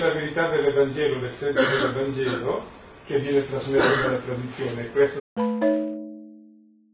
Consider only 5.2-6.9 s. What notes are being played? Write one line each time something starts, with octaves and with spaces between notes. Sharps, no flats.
A3 B4 A5 B5
D#4 C#5 E5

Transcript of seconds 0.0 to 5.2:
la verità dell'Evangelo, l'essenza dell'Evangelo, che viene trasmessa dalla tradizione, e questa